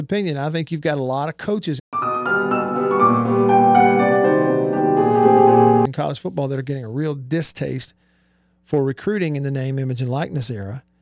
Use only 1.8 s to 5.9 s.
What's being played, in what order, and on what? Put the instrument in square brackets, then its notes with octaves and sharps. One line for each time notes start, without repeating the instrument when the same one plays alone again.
[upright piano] D6
B2 D#6
G3 B3 F6
B2 E6
G3 B3
C#6
A#2 D6
G3 B3
A#2 G5
G3 B3 F#5
C3 D5
D#3 F#3 B3 C5
C3
D#3 F#3 B3 G4
A#2 G#4
G4
F3 A3 C4 G#4
G4
A#2 G#4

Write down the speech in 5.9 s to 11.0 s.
in college football that are getting a real distaste for recruiting in the name, image, and likeness era